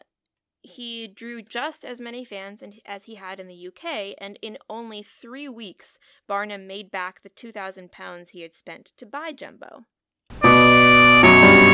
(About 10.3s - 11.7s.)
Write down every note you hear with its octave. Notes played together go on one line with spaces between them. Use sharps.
B2 B3 D5
F#2 F#3 C#5
G2 G3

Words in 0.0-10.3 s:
he drew just as many fans as he had in the UK, and in only three weeks, Barnum made back the 2,000 pounds he had spent to buy Jumbo.